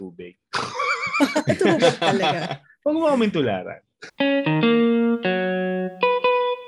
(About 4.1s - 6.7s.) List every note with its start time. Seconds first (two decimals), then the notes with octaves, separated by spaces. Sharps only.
4.20 C#4
4.46 D#3
4.63 A#3
5.25 F#3
6.03 B4
6.24 B4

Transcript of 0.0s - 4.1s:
tubig. Tubig talaga. Huwag mo kaming tularan.